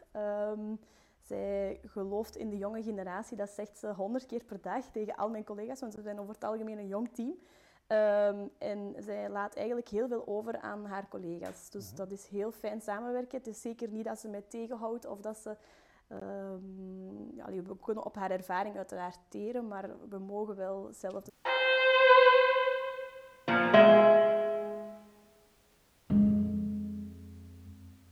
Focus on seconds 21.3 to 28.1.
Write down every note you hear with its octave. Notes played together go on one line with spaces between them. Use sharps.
C5
A#2 F3
G#3 E5
F2 G#3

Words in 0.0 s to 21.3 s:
Um, zij gelooft in de jonge generatie, dat zegt ze honderd keer per dag tegen al mijn collega's, want ze zijn over het algemeen een jong team. Um, en zij laat eigenlijk heel veel over aan haar collega's. Dus uh-huh. dat is heel fijn samenwerken. Het is zeker niet dat ze mij tegenhoudt of dat ze... Um, ja, we kunnen op haar ervaring uiteraard teren, maar we mogen wel zelf de